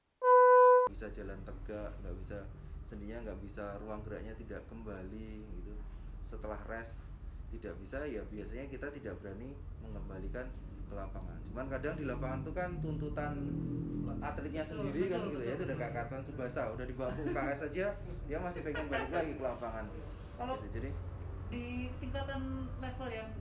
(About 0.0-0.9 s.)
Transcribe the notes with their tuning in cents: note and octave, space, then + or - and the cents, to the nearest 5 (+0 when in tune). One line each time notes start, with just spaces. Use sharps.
B4 +20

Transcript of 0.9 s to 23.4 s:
bisa jalan tegak nggak bisa sendinya nggak bisa ruang geraknya tidak kembali gitu. Setelah rest tidak bisa ya biasanya kita tidak berani mengembalikan ke lapangan. Cuman kadang di lapangan tuh kan tuntutan atletnya Betul, sendiri kan betul, gitu ya. itu udah kayak Katan Subasa udah dibawa ke UKS aja dia masih pengen balik lagi ke lapangan. Kalau- Gitu. jadi di tingkatan level yang